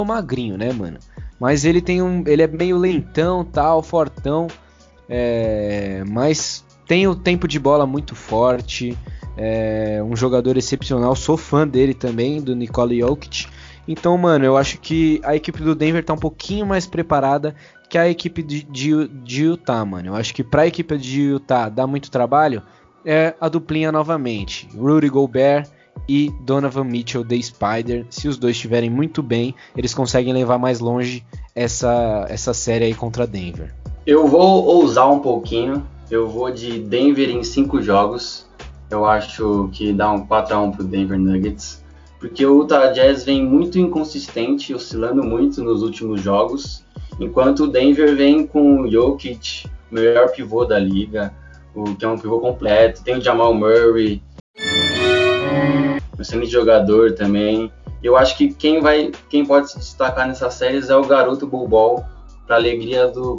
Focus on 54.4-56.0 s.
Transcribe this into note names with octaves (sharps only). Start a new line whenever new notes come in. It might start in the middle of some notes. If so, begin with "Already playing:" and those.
F2 G#2 D3 A3 A6 C#7
F#4 D#5 E5
C#2 D3 C#4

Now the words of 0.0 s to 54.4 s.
magrinho, né, mano? Mas ele tem um, ele é meio lentão, tal, fortão, é, mas tem o tempo de bola muito forte. É um jogador excepcional, sou fã dele também, do Nikola Jokic. Então, mano, eu acho que a equipe do Denver tá um pouquinho mais preparada que a equipe de, de, de Utah, mano. Eu acho que para a equipe de Utah dar muito trabalho é a duplinha novamente. Rudy Gobert e Donovan Mitchell The Spider. Se os dois estiverem muito bem, eles conseguem levar mais longe essa, essa série aí contra Denver. Eu vou ousar um pouquinho. Eu vou de Denver em cinco jogos. Eu acho que dá um 4 a 1 pro Denver Nuggets. Porque o Utah Jazz vem muito inconsistente, oscilando muito nos últimos jogos. Enquanto o Denver vem com o Jokic, o melhor pivô da liga, o que é um pivô completo. Tem o Jamal Murray,